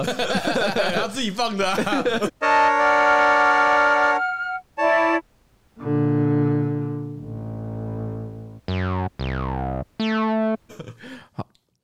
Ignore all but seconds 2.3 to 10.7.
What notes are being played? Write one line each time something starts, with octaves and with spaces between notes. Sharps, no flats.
D4 A#4 C#5 D#5 A5
D5 F#5 F6
E4 C#5 D5 A5
A#2 D3
A1
F#2
C2
A3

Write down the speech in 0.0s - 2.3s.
他自己放的。